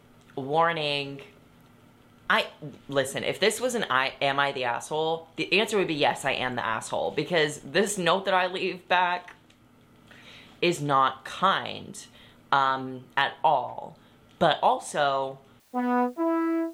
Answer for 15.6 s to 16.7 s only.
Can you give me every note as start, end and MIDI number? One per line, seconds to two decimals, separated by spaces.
15.75 16.05 59
16.18 16.66 64